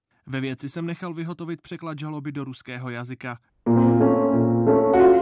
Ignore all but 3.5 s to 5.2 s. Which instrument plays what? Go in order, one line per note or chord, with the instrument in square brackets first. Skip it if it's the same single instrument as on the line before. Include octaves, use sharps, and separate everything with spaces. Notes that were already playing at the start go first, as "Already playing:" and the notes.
[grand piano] A#2 [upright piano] A#3
[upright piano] C4
A#3
[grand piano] A3 C#4
A#2
A3 C#4
[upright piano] F#4
F4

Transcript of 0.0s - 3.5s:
Ve věci jsem nechal vyhotovit překlad žaloby do ruského jazyka.